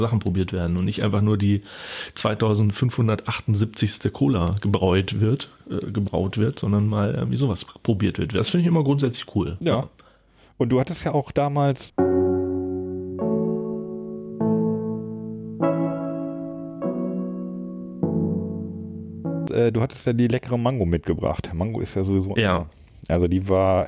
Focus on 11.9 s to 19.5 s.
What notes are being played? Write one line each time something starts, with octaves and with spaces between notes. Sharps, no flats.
F#2 F#3 C#4 F#4
E3 A3 F#4 C#5
A2 E3 A3
E3 C#4 E4 C#5 E5
F#3 B3 E4 C#5
F#2 E3 A3
E3 C#4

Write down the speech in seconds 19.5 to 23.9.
äh, du hattest ja die leckere Mango mitgebracht. Mango ist ja sowieso. Ja. Also die war,